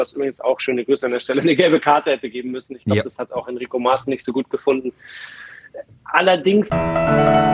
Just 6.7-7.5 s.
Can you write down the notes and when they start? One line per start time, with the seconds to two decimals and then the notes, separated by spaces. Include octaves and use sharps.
6.71 E2 E5
6.96 E5
7.07 D3 A3 E4
7.18 F#5
7.27 E5
7.34 F#5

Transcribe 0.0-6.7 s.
was übrigens auch schöne Grüße an der Stelle eine gelbe Karte hätte geben müssen. Ich glaube, ja. das hat auch Enrico Maaßen nicht so gut gefunden. Allerdings